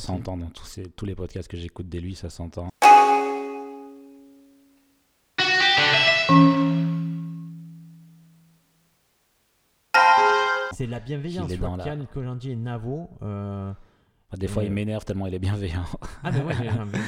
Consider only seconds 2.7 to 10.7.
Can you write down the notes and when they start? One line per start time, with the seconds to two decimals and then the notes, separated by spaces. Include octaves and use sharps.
2.82 C#4 F#4 G#4
5.40 F#4
5.61 G4
5.78 D3
5.94 E5
6.08 E5
6.29 E3 C#4
9.94 C5 F5 G5 A5 B5 F6 A#6
10.17 G#4